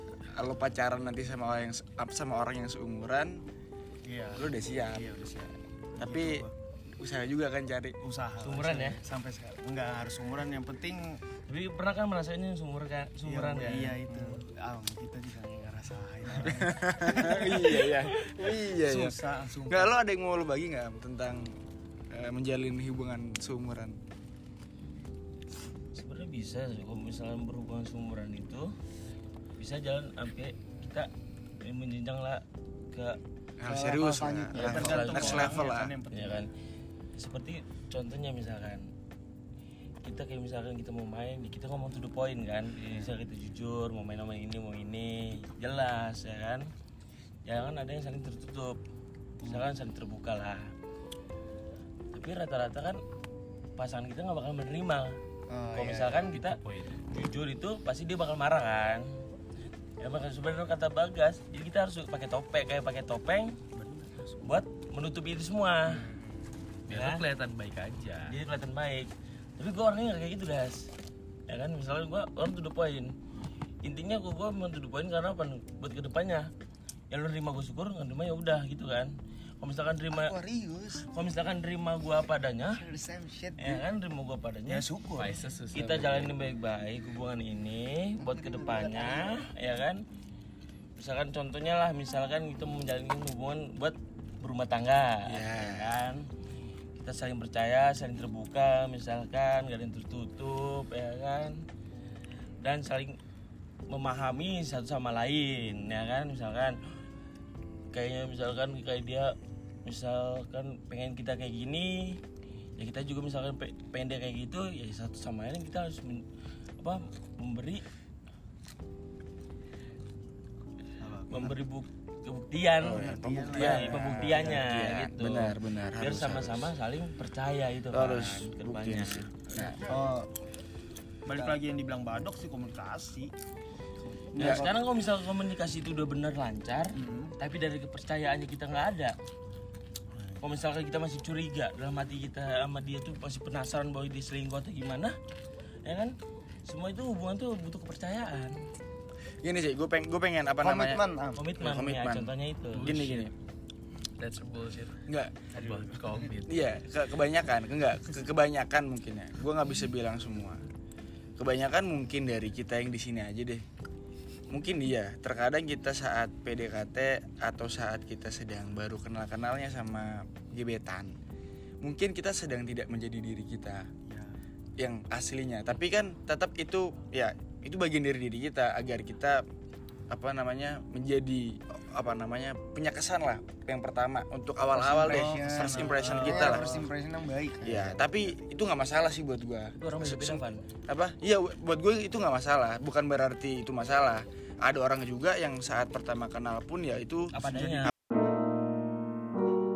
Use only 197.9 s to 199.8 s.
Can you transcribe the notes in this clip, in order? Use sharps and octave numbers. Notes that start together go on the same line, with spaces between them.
A#2 A3 D#4
G3 A#3 F#4 A#4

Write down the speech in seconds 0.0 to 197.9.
lo pacaran nanti sama orang yang sama orang yang seumuran iya. lo udah siap. Iya udah siap. Tapi usaha juga kan cari. Usaha. Lah, Sumuran ya? sampai sekarang. Enggak harus umuran yang penting Tapi pernah kan merasainnya sumur kan, sumuran iya, ya? iya itu. Ah kita juga ngerasain iya iya. Iya iya. Susah sumpah. Nggak lo ada yang mau lo bagi nggak tentang eh, menjalin hubungan seumuran? Sebenarnya bisa sih kalau misalnya berhubungan seumuran itu bisa jalan sampai kita menjenjang lah ke hal serius lah. selanjutnya. level- Tergantung next level lah. kan ya kan? Seperti contohnya misalkan kita kayak misalkan kita mau main kita ngomong to the point kan. Bisa kita jujur mau main sama ini mau ini jelas ya kan? Jangan ada yang saling tertutup. Misalkan saling terbuka lah. Tapi rata-rata kan pasangan kita nggak bakal menerima. Oh, kalau iya. misalkan kita Poin. jujur itu pasti dia bakal marah kan? Ya makanya sebenarnya kata bagas jadi kita harus pakai topeng kayak pakai topeng buat menutupi itu semua. Biar Ya. kelihatan baik aja. jadi kelihatan baik tapi gue orangnya nggak kayak gitu guys ya kan misalnya gue orang to the point intinya gue gue mau to the point karena apa? Buat ke depannya. Ya lu nerima gue syukur nggak nerima ya udah gitu kan. Kalau misalkan terima kalau misalkan terima gue apa adanya the same shit ya kan terima gue apa adanya ya syukur. Kita jalanin baik-baik hubungan ini buat ke depannya ya kan. Misalkan contohnya lah misalkan kita mau menjalin hubungan buat berumah tangga Ya. ya kan kita saling percaya saling terbuka misalkan gak ada yang tertutup ya kan? Dan saling memahami satu sama lain ya kan? Misalkan kayaknya misalkan kayak dia misalkan pengen kita kayak gini ya kita juga misalkan pe- pengen dia kayak gitu ya satu sama lain kita harus men- apa memberi memberi buk- kebuktian Oh, ya, pembuktian. Ya, pembuktiannya Pembuktian. gitu Benar, benar. biar Harus, sama-sama saling percaya itu harus kan nah, oh balik lagi yang dibilang badok sih komunikasi Nah, sekarang kalau misal komunikasi itu udah bener lancar, tapi dari kepercayaannya kita nggak ada. Kalau misalkan kita masih curiga dalam hati kita sama dia tuh masih penasaran bahwa dia selingkuh atau gimana, ya kan? Semua itu hubungan tuh butuh kepercayaan, gini sih gue pengen gue pengen apa namanya komitmen am komitmen, Komitmen. ya contohnya itu. gini gini That's bullshit. nggak Aduh, komit. Iya, ke kebanyakan, ke enggak, ke kebanyakan mungkin ya. Gua nggak bisa bilang semua. Kebanyakan mungkin dari kita yang di sini aja deh. Mungkin iya, terkadang kita saat PDKT atau saat kita sedang baru kenal-kenalnya sama gebetan. Mungkin kita sedang tidak menjadi diri kita yang aslinya. Tapi kan tetap itu ya, itu bagian dari diri kita agar kita apa namanya menjadi apa namanya punya kesan lah yang pertama untuk awal-awal deh first impression kita lah. first impression yang baik. Ya tapi itu nggak masalah sih buat gua. Itu orang apa? Iya buat gue itu nggak masalah. Bukan berarti itu masalah. Ada orang juga yang saat pertama kenal pun ya itu Apa adanya.